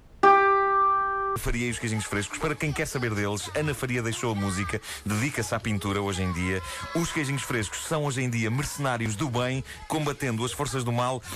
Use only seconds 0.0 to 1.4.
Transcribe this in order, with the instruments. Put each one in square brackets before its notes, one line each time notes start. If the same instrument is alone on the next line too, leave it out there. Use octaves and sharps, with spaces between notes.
[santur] G4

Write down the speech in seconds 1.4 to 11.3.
Faria e os queijinhos frescos. Para quem quer saber deles, Ana Faria deixou a música, dedica-se à pintura hoje em dia. Os queijinhos frescos são hoje em dia mercenários do bem, combatendo as forças do mal